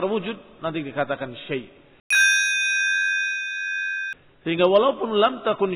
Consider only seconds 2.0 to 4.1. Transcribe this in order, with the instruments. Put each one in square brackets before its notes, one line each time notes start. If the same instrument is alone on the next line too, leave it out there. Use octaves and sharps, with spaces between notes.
[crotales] G6 G#6 D#7